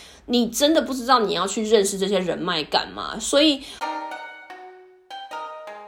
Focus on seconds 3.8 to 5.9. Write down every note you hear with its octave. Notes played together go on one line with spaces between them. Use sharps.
D4 D#4 G4 A#4
F#5
F#4
G5
A#4 D#5
G#3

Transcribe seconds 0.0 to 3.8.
你真的不知道你要去认识这些人脉干嘛，所以。